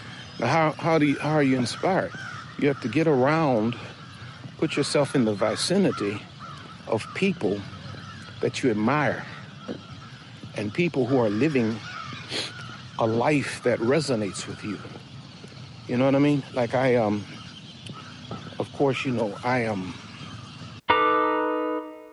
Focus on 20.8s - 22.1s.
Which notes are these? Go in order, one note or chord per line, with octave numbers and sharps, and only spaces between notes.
D#4 A4 B4 A#5 D6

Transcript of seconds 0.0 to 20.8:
Now, how, how, do you, how are you inspired? You have to get around, put yourself in the vicinity of people that you admire and people who are living a life that resonates with you. You know what I mean? Like I um of course, you know, I am